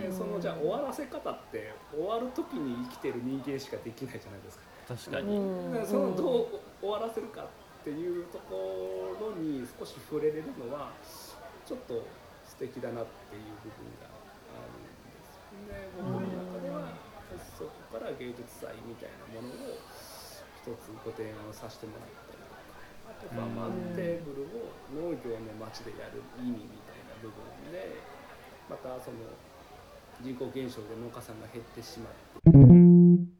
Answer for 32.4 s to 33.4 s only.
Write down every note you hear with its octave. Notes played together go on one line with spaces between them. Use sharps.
E3
C#3
B2
F3